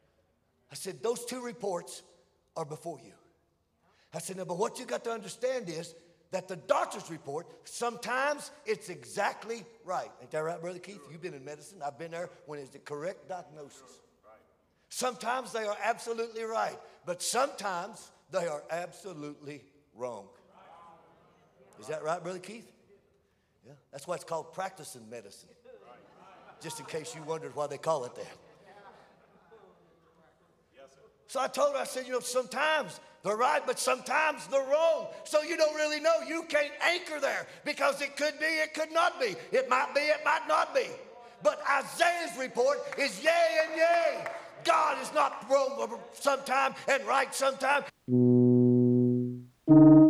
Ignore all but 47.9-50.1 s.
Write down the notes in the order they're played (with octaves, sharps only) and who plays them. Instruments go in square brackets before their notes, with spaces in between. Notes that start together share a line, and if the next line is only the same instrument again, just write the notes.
[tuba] B2
[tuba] D3 [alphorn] D#4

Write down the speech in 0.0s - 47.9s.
I said, Those two reports are before you. I said, No, but what you got to understand is that the doctor's report, sometimes it's exactly right. Ain't that right, Brother Keith? You've been in medicine. I've been there when it's the correct diagnosis. Sometimes they are absolutely right, but sometimes they are absolutely wrong. Is that right, Brother Keith? Yeah, that's why it's called practicing medicine. Just in case you wondered why they call it that. So I told her, I said, you know, sometimes they're right, but sometimes they're wrong. So you don't really know. You can't anchor there because it could be, it could not be. It might be, it might not be. But Isaiah's report is yea and yea. God is not wrong sometime and right sometime.